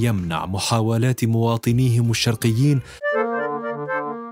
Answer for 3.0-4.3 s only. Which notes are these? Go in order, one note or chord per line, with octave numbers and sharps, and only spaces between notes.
D5
A#3 A4 C5
D3 C5
A#4 D5
A#3
A#4 D5
D3
D3 A4 C5
A#3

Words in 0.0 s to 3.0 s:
يمنع محاولات مواطنيهم الشرقيين